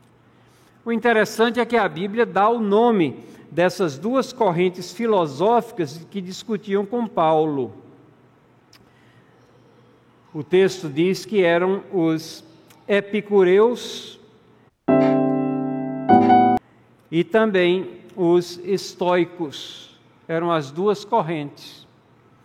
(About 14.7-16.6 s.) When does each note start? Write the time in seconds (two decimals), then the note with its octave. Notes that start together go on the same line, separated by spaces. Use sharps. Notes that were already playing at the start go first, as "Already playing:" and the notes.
14.88 D3 G3 C4 E5
16.09 A2 G3 B3 F#5
16.29 F#5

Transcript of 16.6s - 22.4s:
e também os estoicos. Eram as duas correntes.